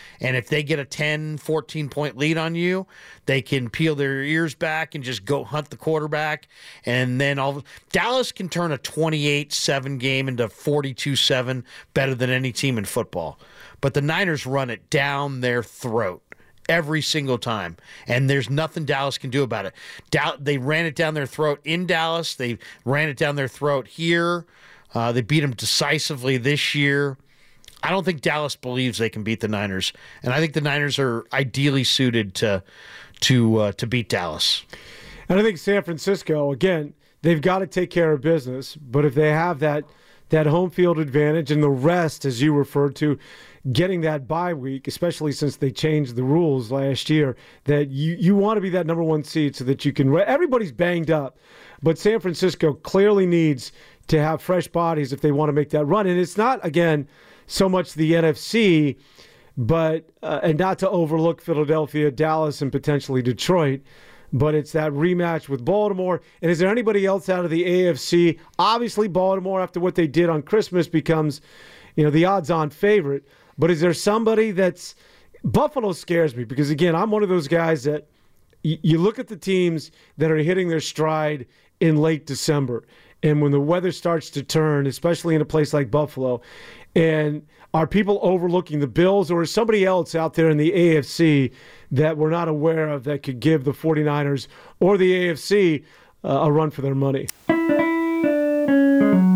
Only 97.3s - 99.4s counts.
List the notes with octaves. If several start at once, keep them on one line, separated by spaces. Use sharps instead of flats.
E4
D4
E4
D4
C#4
G#3
F#3